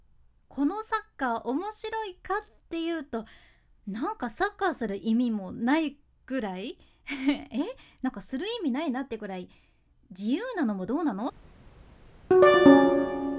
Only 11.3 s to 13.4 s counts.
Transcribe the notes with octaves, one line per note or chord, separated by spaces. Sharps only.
F#4
D5
F4
C#4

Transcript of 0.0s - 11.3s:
このサッカー面白いかっていうとなんかサッカーする意味もないぐらい？え？なんかする意味ないなってぐらい。自由なのもどうなの？